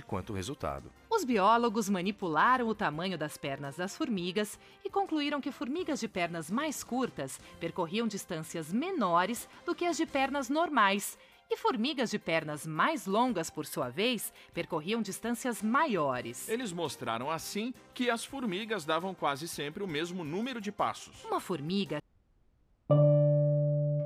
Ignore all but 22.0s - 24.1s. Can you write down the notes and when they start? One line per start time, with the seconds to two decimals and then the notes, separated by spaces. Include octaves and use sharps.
22.90 D3 D5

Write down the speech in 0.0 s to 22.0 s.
quanto o resultado. Os biólogos manipularam o tamanho das pernas das formigas e concluíram que formigas de pernas mais curtas percorriam distâncias menores do que as de pernas normais e formigas de pernas mais longas, por sua vez, percorriam distâncias maiores. Eles mostraram assim que as formigas davam quase sempre o mesmo número de passos. Uma formiga